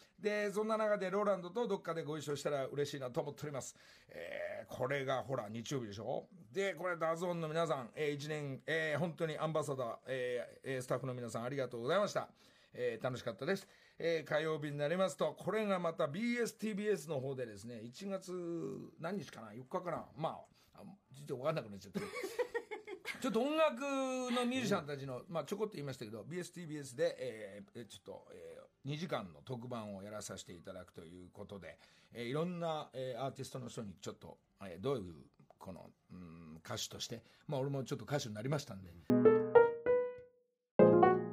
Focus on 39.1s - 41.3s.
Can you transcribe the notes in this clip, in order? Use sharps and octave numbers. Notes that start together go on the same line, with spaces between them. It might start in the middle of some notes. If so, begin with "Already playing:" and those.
Already playing: B2 G#3
A4
A#4
B4
A#2 F3 G#3 C5
F4
F#4